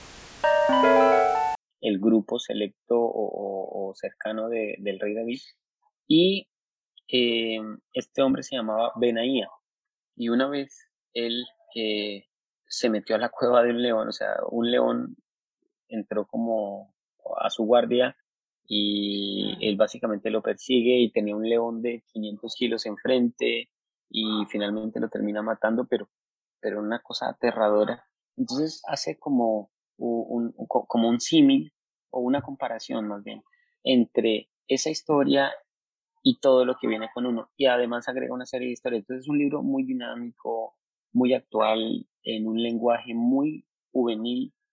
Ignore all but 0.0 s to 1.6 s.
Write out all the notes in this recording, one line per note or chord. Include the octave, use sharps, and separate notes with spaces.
D5 D#5 A#5 G6
C4 B5
A4 A#4 C#5 E5
G5 E6
F#5
A5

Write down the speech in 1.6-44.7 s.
el grupo selecto o, cercano de, del rey David. Y em, este hombre se llamaba Benaía. Y una vez él eh, se metió a la cueva de un león, o sea, un león entró como a su guardia y él básicamente lo persigue y tenía un león de 500 kilos enfrente y finalmente lo termina matando, pero, pero una cosa aterradora. Entonces hace como un, como un símil o una comparación más bien entre esa historia y todo lo que viene con uno. Y además agrega una serie de historias. Entonces es un libro muy dinámico, muy actual, en un lenguaje muy juvenil